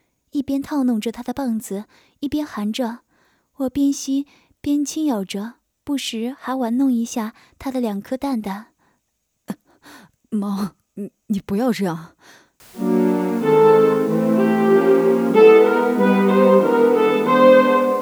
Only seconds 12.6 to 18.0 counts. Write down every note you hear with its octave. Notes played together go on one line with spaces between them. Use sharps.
F#3 A#3 D4
D#3 G#3 C4 A4
E3 A3 C4 E4
G4
F3 A#3 C#4
G#3 B3 E4 A4
A#4
G3 B3 D#4 B4
C5
E3 G#3 B3 D4 A#4
A4
G#3 B3 D4 C5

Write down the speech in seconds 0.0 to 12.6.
一边套弄着他的棒子，一边含着。我边吸边轻咬着，不时还玩弄一下他的两颗蛋蛋。猫，你你不要这样。